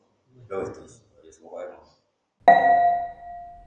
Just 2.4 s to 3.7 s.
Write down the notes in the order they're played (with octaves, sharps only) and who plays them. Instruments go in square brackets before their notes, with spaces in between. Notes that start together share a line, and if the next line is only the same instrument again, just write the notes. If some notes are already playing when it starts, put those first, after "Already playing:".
[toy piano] F5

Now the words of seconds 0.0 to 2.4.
Lho dosa. Ya pokoke